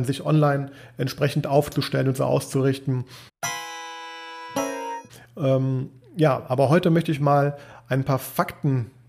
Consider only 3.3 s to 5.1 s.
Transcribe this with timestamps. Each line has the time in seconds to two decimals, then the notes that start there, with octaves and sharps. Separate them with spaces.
3.43 E4 B4 F5 G#5 B5 C6
4.56 C#4 A#4 C5 E5 G#5 A#5